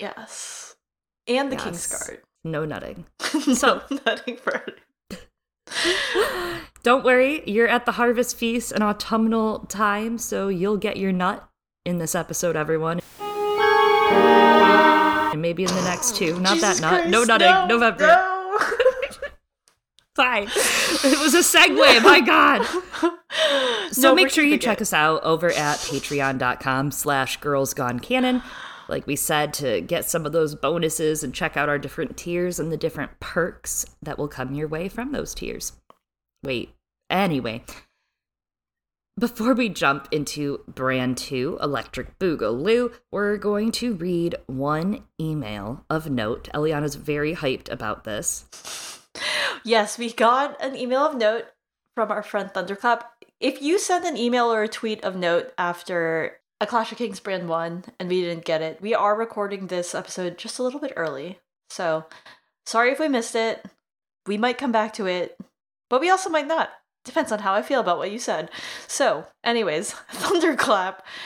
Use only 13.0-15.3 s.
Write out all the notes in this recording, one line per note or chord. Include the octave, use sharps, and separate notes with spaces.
G#4
A4 C#6 G6 G#6
G3 A#3 D#4 G4
C6 D6 E6